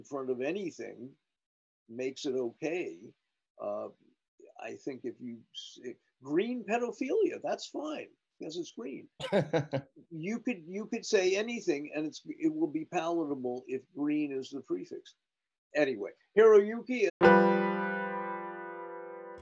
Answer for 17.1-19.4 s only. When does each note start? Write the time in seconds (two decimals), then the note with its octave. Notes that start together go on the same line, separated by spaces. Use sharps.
17.21 F3 G3 B4